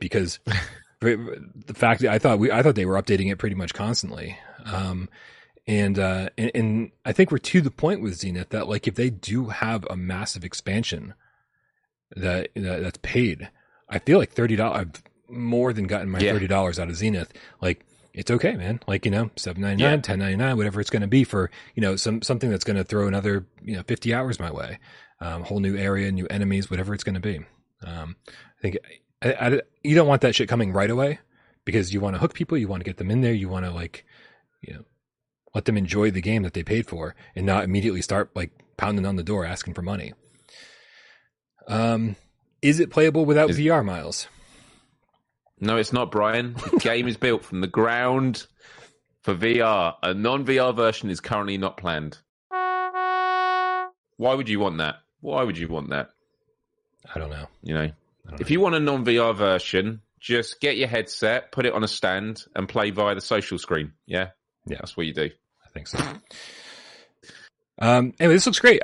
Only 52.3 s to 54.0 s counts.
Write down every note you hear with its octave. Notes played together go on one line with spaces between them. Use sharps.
F#4
F#4